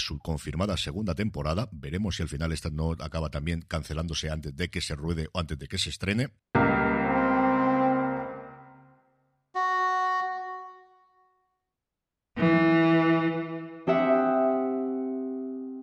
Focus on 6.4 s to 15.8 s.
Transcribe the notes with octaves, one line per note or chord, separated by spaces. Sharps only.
C#2 G3 A#3
C4
F#4
E3
C4 G4 G#4 E5 F#5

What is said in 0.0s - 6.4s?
su confirmada segunda temporada. Veremos si al final esta no acaba también cancelándose antes de que se ruede o antes de que se estrene.